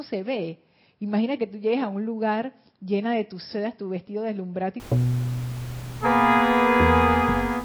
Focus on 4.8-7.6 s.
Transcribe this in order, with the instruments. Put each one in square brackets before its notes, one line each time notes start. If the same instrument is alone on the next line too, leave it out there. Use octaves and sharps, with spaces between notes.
[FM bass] B2
[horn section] A#3 B3 G#4
[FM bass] E2
F#1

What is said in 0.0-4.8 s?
se ve. Imagina que tú llegues a un lugar llena de tus sedas, tu vestido deslumbrante